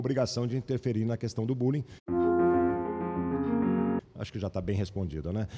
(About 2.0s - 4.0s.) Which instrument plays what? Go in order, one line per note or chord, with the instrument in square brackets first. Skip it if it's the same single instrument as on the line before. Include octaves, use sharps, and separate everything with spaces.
[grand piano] F2 [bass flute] F4
[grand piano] G#3
F3
F2
F2
G#3
F3
F2
C#3
A#3
F#3
C#3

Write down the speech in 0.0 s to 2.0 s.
obrigação de interferir na questão do bullying.